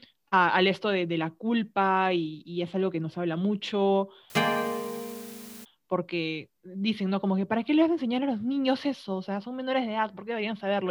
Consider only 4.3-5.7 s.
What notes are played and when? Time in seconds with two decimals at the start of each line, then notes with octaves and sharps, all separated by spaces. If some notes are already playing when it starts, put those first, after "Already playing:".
4.35 G#3 A#3 D5 G5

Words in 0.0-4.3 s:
al esto de, la culpa y, es algo que nos habla mucho